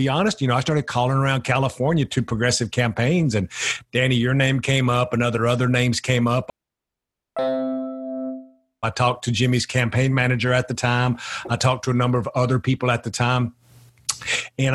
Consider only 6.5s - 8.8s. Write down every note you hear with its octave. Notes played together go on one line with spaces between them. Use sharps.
C4 E5